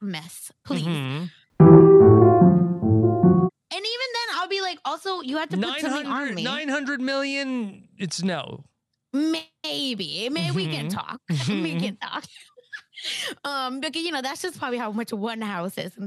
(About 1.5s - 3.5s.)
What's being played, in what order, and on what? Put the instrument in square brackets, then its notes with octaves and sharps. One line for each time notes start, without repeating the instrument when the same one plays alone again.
[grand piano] E3 G4
G4
A2 F#4
F4
F3
A2
F4
F3 F#4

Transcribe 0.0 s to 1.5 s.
mess. Please. Mhm.